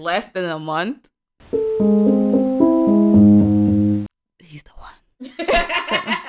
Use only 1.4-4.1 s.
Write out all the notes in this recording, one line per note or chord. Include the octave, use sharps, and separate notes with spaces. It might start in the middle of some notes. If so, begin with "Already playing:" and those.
A4
G#3
C4
C4
E4
G#3
G#2
G#2
G#2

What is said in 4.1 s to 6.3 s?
he's the one.